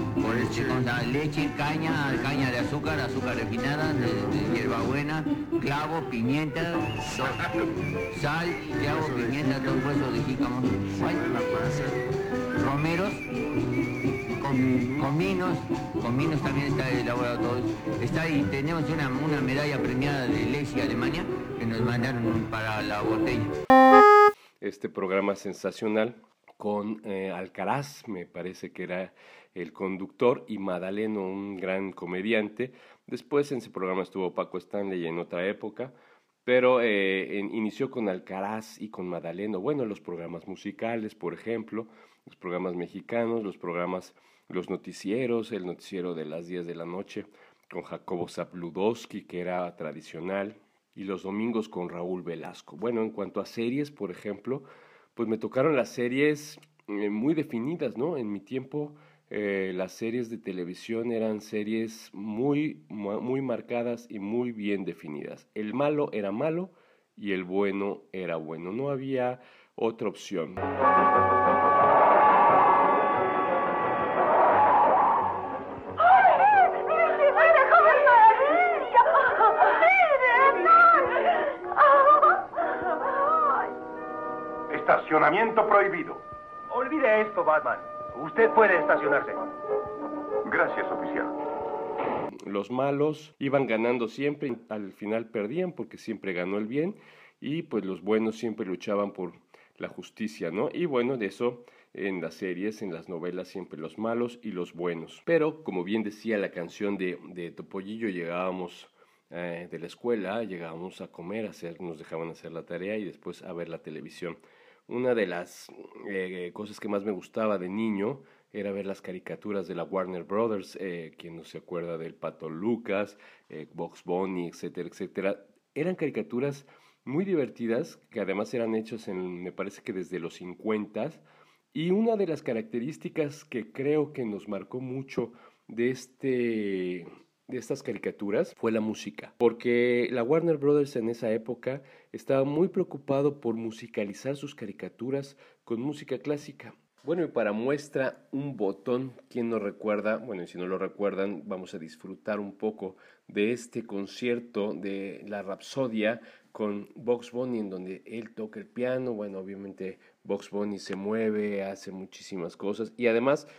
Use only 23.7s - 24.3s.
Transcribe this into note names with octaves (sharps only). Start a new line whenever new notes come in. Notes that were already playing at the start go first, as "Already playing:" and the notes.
Already playing: C4
G#4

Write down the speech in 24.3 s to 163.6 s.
Este programa sensacional con eh, Alcaraz, me parece que era el conductor, y Madaleno, un gran comediante. Después en ese programa estuvo Paco Stanley en otra época, pero eh, en- inició con Alcaraz y con Madaleno. Bueno, los programas musicales, por ejemplo, los programas mexicanos, los programas, los noticieros, el noticiero de las 10 de la noche con Jacobo Zabludowski, que era tradicional, y los domingos con Raúl Velasco. Bueno, en cuanto a series, por ejemplo, pues me tocaron las series eh, muy definidas, ¿no? En mi tiempo eh, las series de televisión eran series muy, mu- muy marcadas y muy bien definidas. El malo era malo y el bueno era bueno. No había otra opción. Estacionamiento prohibido. Olvide esto, Batman. Usted puede estacionarse. Gracias, oficial. Los malos iban ganando siempre, al final perdían porque siempre ganó el bien y pues los buenos siempre luchaban por la justicia, ¿no? Y bueno, de eso en las series, en las novelas, siempre los malos y los buenos. Pero como bien decía la canción de, de Topollillo, llegábamos eh, de la escuela, llegábamos a comer, a hacer, nos dejaban hacer la tarea y después a ver la televisión. Una de las eh, cosas que más me gustaba de niño era ver las caricaturas de la Warner Brothers, eh, quien no se acuerda del Pato Lucas, eh, Box Bunny, etcétera, etcétera. Eran caricaturas muy divertidas que además eran hechas en, me parece que desde los 50 y una de las características que creo que nos marcó mucho de este de estas caricaturas fue la música, porque la Warner Brothers en esa época estaba muy preocupado por musicalizar sus caricaturas con música clásica. Bueno, y para muestra un botón, ¿quién no recuerda? Bueno, y si no lo recuerdan, vamos a disfrutar un poco de este concierto de la Rapsodia con Box Bunny, en donde él toca el piano. Bueno, obviamente Box Bunny se mueve, hace muchísimas cosas. Y además,